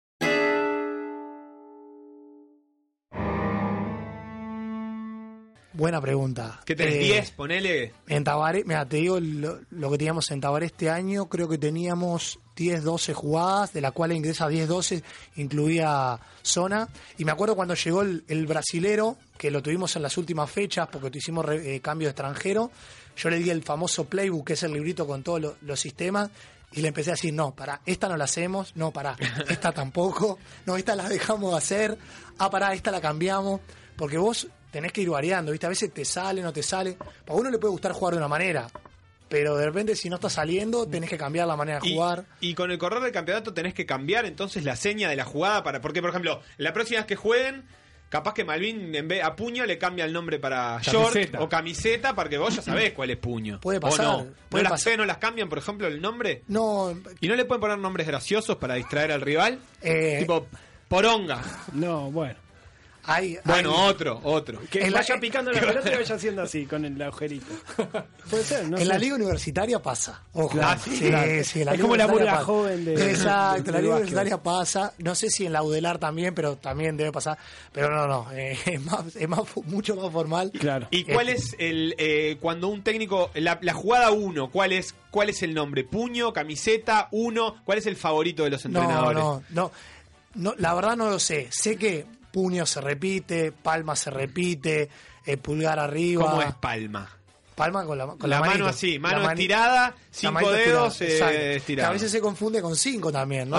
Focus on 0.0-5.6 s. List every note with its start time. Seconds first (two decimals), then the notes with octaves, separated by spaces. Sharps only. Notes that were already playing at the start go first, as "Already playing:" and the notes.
0.21 D4 G#4 E5 G#5
3.13 D#2 G#2 D#3 E3 G3
3.82 A3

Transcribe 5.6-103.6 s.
Buena pregunta. ¿Qué tenés? Eh, ¿10? Ponele. En Tabaré, mira, te digo lo, lo que teníamos en Tabaré este año, creo que teníamos 10, 12 jugadas, de las cuales ingresa 10, 12, incluía zona. Y me acuerdo cuando llegó el, el brasilero, que lo tuvimos en las últimas fechas, porque hicimos re- eh, cambio de extranjero, yo le di el famoso playbook, que es el librito con todos lo- los sistemas, y le empecé a decir, no, para, esta no la hacemos, no, para, esta tampoco, no, esta la dejamos de hacer, ah, para, esta la cambiamos, porque vos tenés que ir variando, ¿viste? A veces te sale, no te sale. A uno le puede gustar jugar de una manera, pero de repente si no está saliendo, tenés que cambiar la manera de Y, jugar. y con el correr del campeonato tenés que cambiar entonces la seña de la jugada para. Porque, por ejemplo, la próxima vez que jueguen, capaz que Malvin en vez a puño le cambia el nombre para short Camiseta. o camiseta, porque vos ya sabés cuál es puño. Puede ¿O pasar, no? ¿No puede las, pasar. ustedes no las cambian, por ejemplo, el nombre? No, ¿Y no le pueden poner nombres graciosos para distraer al rival? Eh, tipo, poronga. No, bueno. Hay, Bueno, hay- otro, otro. Que En la- vaya picando la pelota y vaya haciendo así, con el agujerito. Puede ser, no en la liga universitaria pasa. Ojo. Claro, sí, claro. sí, en Es como la pasa. joven de- Exacto, del la liga universitaria pasa. No sé si en la UDELAR también, pero también debe pasar. Pero no, no. eh, es más, es más, mucho más formal. Claro. ¿Y cuál es el eh, cuando un técnico la, la jugada 1, cuál es cuál es el nombre? Puño, camiseta, uno, ¿cuál es el favorito de los No, entrenadores? no, no, no. La verdad no lo sé. Sé que puño se repite, palma se repite, eh, pulgar arriba. ¿Cómo es palma? Palma con la, con La mano así, mano La estirada, cinco dedos, eh, estirada. A veces se confunde con cinco también, ¿no?